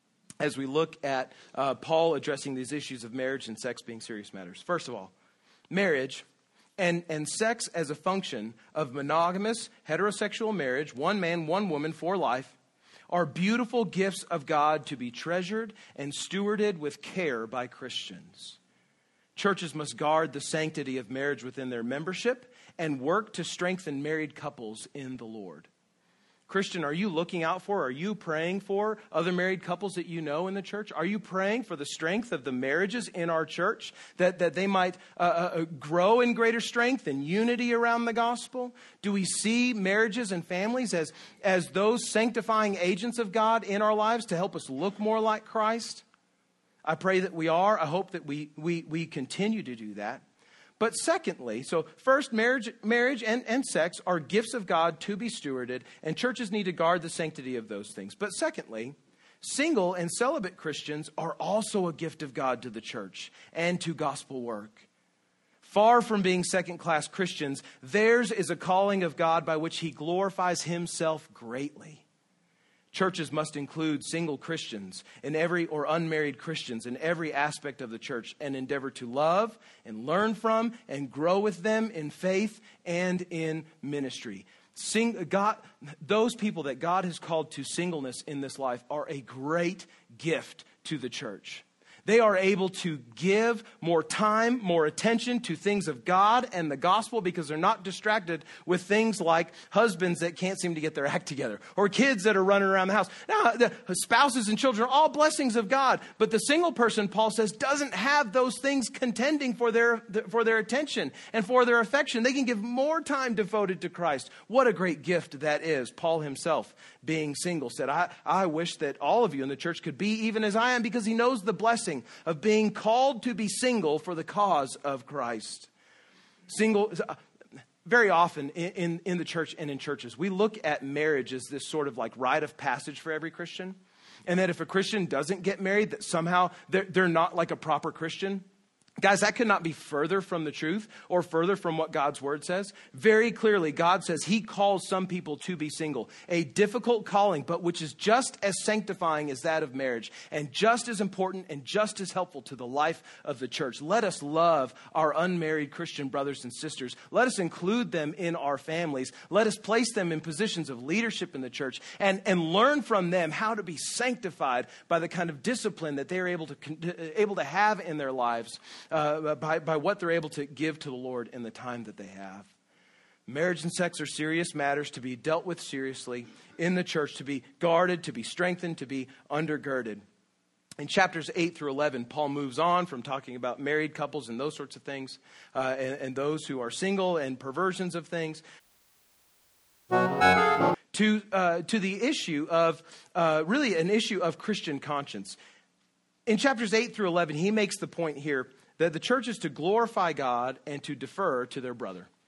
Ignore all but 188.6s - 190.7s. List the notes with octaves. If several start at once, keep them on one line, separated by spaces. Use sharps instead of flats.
B2 F#3 F#4
C#3
F#2 F#5 G#5 E6
G#4 A4 F5
A#2 D#3 F3 C#4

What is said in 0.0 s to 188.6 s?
as we look at uh, Paul addressing these issues of marriage and sex being serious matters. First of all, marriage and, and sex as a function of monogamous heterosexual marriage, one man, one woman for life, are beautiful gifts of God to be treasured and stewarded with care by Christians. Churches must guard the sanctity of marriage within their membership and work to strengthen married couples in the Lord. Christian, are you looking out for, are you praying for other married couples that you know in the church? Are you praying for the strength of the marriages in our church, that, that they might uh, uh, uh, grow in greater strength and unity around the gospel? Do we see marriages and families as, as those sanctifying agents of God in our lives to help us look more like Christ? I pray that we are. I hope that we, we, we continue to do that. But secondly, so first, marriage, marriage and, and sex are gifts of God to be stewarded, and churches need to guard the sanctity of those things. But secondly, single and celibate Christians are also a gift of God to the church and to gospel work. Far from being second class Christians, theirs is a calling of God by which He glorifies Himself greatly. Churches must include single Christians and every or unmarried Christians in every aspect of the church and endeavor to love and learn from and grow with them in faith and in ministry. Sing, God, those people that God has called to singleness in this life are a great gift to the church. They are able to give more time, more attention to things of God and the gospel because they're not distracted with things like husbands that can't seem to get their act together or kids that are running around the house. Now, the spouses and children are all blessings of God, but the single person, Paul says, doesn't have those things contending for their, for their attention and for their affection. They can give more time devoted to Christ. What a great gift that is. Paul himself, being single, said, I, I wish that all of you in the church could be even as I am because he knows the blessing of being called to be single for the cause of Christ. Single, uh, very often in, in, in, the church and in churches, we look at marriage as this sort of like rite of passage for every Christian. And that if a Christian doesn't get married, that somehow they're, they're not like a proper Christian. Guys, that could not be further from the truth or further from what God's word says. Very clearly, God says He calls some people to be single. A difficult calling, but which is just as sanctifying as that of marriage and just as important and just as helpful to the life of the church. Let us love our unmarried Christian brothers and sisters. Let us include them in our families. Let us place them in positions of leadership in the church and, and learn from them how to be sanctified by the kind of discipline that they are able to, able to have in their lives uh, by, by what they're able to give to the Lord in the time that they have. Marriage and sex are serious matters to be dealt with seriously in the church, to be guarded, to be strengthened, to be undergirded. In chapters 8 through 11, Paul moves on from talking about married couples and those sorts of things, uh, and, and, those who are single and perversions of things,